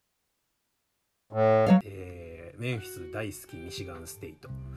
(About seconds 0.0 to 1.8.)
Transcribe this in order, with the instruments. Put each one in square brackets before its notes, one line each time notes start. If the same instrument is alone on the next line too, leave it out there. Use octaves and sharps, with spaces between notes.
[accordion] A2
[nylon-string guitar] F#3 C#5 F5